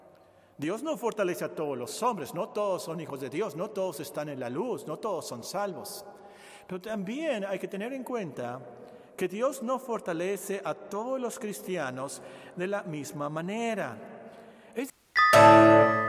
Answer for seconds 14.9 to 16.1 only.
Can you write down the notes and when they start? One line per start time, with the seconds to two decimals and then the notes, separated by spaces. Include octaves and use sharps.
15.16 D#6 A6 B6
15.33 A2 D3 E5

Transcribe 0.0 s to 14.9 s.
Dios no fortalece a todos los hombres, no todos son hijos de Dios, no todos están en la luz, no todos son salvos. Pero también hay que tener en cuenta que Dios no fortalece a todos los cristianos de la misma manera. Es